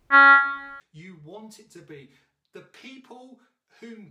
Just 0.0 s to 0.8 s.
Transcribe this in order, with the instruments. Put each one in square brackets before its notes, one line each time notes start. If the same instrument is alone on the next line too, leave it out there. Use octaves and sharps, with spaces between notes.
[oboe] C#4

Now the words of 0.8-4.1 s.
you want it to be. The people whom